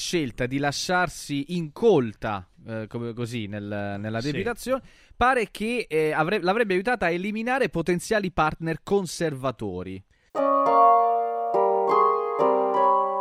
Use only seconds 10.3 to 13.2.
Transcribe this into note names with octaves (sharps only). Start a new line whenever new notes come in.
C#4 D5 D#5 F#5
A#3 D5 F5 C#6
G3 A#4
G#4 C6 C#6
G3 C4 A#4 D5
C#5 B5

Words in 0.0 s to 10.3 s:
scelta di lasciarsi incolta eh, come così nel- nella Sì. depilazione pare che eh, avre- l'avrebbe aiutata a eliminare potenziali partner conservatori.